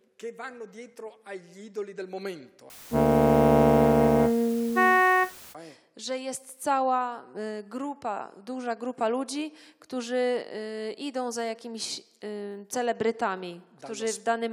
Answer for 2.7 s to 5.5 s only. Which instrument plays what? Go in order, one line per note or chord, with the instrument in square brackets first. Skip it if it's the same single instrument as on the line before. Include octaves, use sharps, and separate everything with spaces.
[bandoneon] D2 [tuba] A#3
[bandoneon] F#4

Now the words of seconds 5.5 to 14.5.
eh. że jest cała y, grupa, duża grupa ludzi, którzy y, idą za jakimiś y, celebrytami, którzy w danym